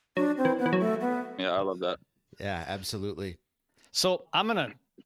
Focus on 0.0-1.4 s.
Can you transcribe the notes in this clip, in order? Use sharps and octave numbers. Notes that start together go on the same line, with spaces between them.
F#3 D4
C4
E3
B3
E3
F#3
A3
B3